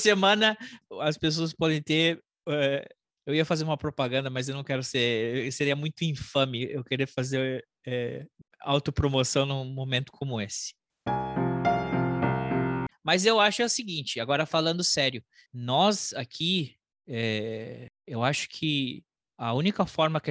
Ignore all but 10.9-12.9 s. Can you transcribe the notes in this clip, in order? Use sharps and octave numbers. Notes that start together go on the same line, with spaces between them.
C2 G#5
C3 F3
C2 F5
C3 F3
C2
C3 F3